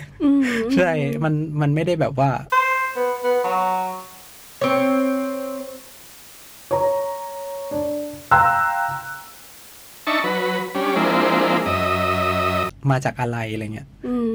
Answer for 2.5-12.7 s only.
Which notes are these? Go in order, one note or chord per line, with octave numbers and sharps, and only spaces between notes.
C5
B3
B3
F#3
C4 C#5
C#5 A#5
D4
F5 G5 A#5 C6 E6 F#6
D4 D#4 E5 A5 C#6
F#3 B4
G3 C#4 D4
F3 G#3 A#3 C4 D4 E4
F#2 D#5 E5